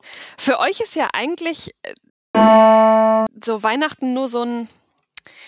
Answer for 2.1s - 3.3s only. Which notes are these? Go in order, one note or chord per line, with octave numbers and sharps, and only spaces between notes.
A3